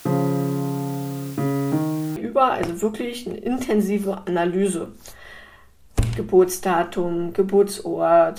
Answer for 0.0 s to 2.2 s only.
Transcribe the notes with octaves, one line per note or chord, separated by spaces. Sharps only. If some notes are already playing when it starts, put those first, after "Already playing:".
C#3 F3
C#3
D#3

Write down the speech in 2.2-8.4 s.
über, also wirklich eine intensive Analyse. Geburtsdatum, Geburtsort,